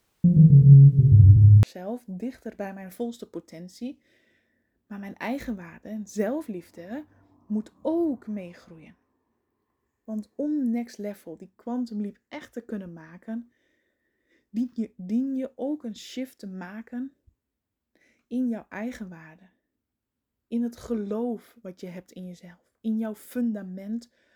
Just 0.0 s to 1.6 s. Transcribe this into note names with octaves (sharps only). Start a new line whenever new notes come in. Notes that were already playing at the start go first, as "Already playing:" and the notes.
F3
D#3
C#3
C#3
B2
G#2
G2
G#2